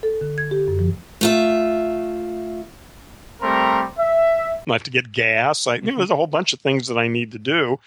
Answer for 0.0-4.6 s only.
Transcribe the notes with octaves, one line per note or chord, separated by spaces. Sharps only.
A4
D3
G#6
G4
F#2
F3
A3 F4 E5
G3 A3 C4 A#4 A#5 C6
E5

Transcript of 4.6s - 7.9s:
I have to get gas. I, you know, there's a whole bunch of things that I need to do.